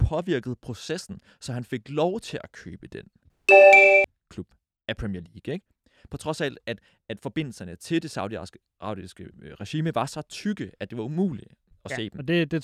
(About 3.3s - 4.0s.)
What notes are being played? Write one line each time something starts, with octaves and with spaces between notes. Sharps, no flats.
G4 D5 G5 E7
D7